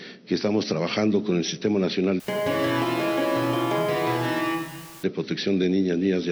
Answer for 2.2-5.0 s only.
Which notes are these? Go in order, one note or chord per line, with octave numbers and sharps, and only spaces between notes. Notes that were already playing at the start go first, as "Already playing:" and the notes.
G#3
E3 C#4
B2
F4
G#3
C#4
B2
F4
G#3
E3 B3
B2
D#4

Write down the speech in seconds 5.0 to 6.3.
de Protección de Niñas, Niñas y